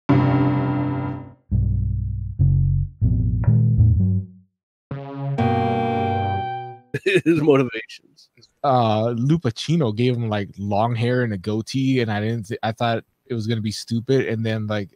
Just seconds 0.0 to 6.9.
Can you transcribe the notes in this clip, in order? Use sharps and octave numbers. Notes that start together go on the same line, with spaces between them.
F1 C#2 G2
B1 G2
F#1 C#3
A1 F2 B2
A#2 D#3 G#3
E2 A2
G2 F#3
C#3
G2 B2 A#3 G5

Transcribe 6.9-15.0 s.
his motivations. uh Lupacchino gave him like long hair and a goatee, and I didn't. I thought it was gonna be stupid, and then like